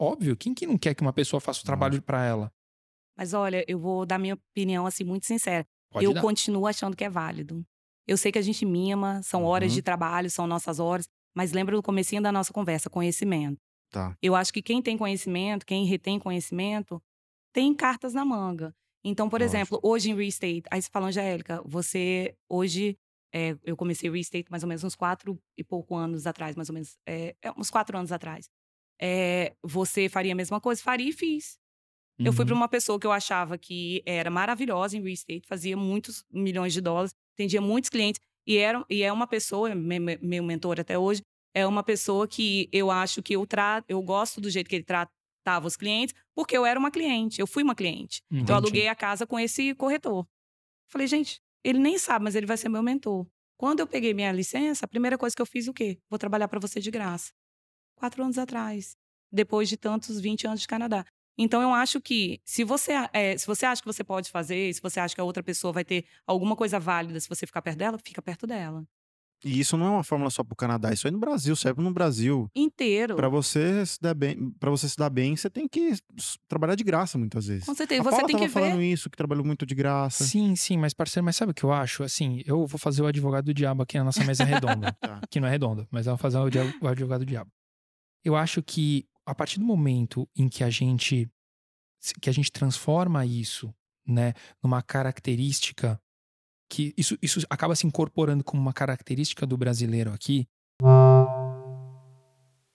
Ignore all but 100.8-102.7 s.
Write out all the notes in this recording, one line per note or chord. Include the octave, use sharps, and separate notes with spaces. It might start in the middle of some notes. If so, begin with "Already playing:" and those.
C3